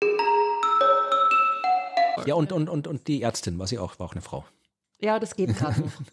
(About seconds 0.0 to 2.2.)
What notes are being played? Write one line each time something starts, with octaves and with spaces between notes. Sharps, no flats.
G#4
A#5
E6
C#5
E6
E7
F#5
F5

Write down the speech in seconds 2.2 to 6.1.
ja, und, und, und, und die Ärztin war sie auch, war auch eine Frau. Ja, das geht gerade noch.